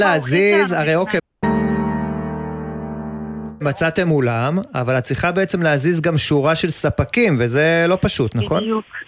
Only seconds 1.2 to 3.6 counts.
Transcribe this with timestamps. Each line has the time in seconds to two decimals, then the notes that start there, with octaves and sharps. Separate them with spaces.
1.43 D#2 G3 A3 A#5 A#6